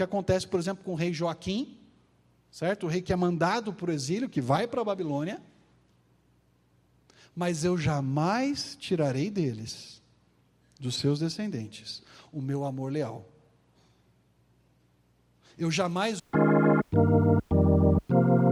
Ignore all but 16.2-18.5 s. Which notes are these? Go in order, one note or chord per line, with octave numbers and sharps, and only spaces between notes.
D#3 G#3 C#4 F4
G2 D#3 A#3
F2 D#3 G3
C3 F3 A#3